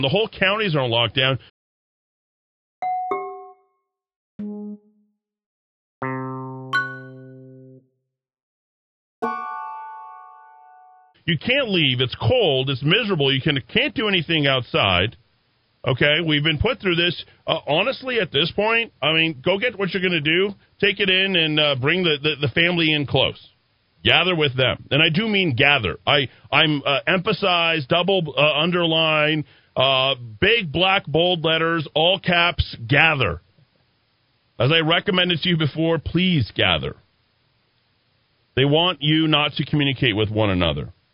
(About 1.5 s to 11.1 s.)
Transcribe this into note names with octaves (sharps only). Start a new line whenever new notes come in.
F#5
G4
G#3
C3
C#6 F#6
F#5 A5 C#6 D6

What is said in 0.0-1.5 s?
The whole counties are on lockdown.